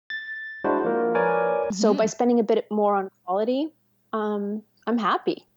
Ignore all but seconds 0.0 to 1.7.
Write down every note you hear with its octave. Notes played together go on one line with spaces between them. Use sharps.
A6
G#3 D4 E4 F#4 C5
F3 A#3 A#4
A#4 B4 C#5 D5 G#5 D6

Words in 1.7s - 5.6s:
So by spending a bit more on quality, um, I'm happy.